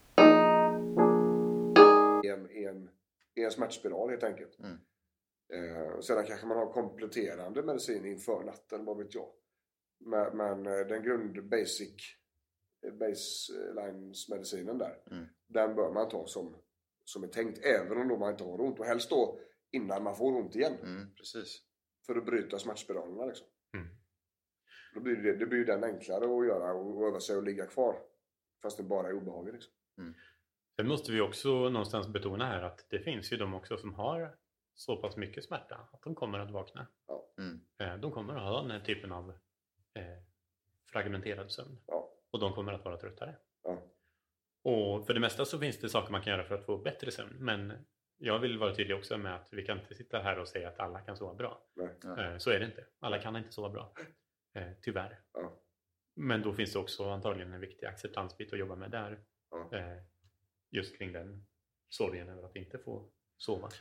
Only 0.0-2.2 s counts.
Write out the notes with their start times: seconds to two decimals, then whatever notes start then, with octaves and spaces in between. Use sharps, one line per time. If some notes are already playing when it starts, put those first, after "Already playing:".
0.18 F3 A#3 D4 D#4 G#4
0.97 F3 A#3 D4 G#4
1.76 G#3 D#4 G#4 A#4 D5